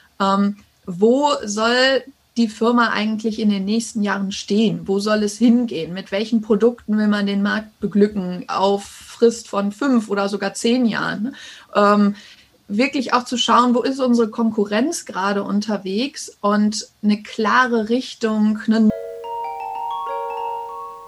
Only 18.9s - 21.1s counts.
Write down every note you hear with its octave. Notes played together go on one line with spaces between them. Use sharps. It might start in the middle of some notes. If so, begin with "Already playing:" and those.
Already playing: A#4 C#5 E5
A#5
G5
A5
A#5
C#6
A#4 C#5 G5 A#5
A5
A#5
C#6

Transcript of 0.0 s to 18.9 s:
Ähm, wo soll die Firma eigentlich in den nächsten Jahren stehen? Wo soll es hingehen? Mit welchen Produkten will man den Markt beglücken auf Frist von fünf oder sogar zehn Jahren? Wirklich auch zu schauen, wo ist unsere Konkurrenz gerade unterwegs und eine klare Richtung, einen